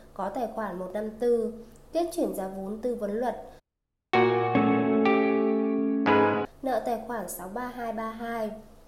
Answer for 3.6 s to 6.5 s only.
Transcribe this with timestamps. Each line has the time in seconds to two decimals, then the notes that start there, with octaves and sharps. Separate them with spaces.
4.13 A#2 F#4
4.55 A3 C#4
5.05 G4
6.06 G#2 G#3 B4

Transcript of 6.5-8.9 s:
nợ tài khoản 63232,